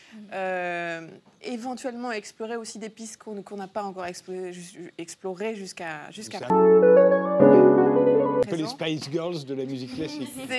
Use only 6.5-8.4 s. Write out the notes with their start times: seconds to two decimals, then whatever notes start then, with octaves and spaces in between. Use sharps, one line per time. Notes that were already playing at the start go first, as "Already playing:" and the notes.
Already playing: F#3 C#4 E4 G#4 A4
6.82 B4
6.97 C#5
7.11 C#5
7.25 D5
7.39 C#3 G#3 B3 D4 C#5
7.54 F#4
7.77 F#4
7.87 G#4
7.96 B4
8.06 B4
8.15 A4
8.20 C#5
8.26 B4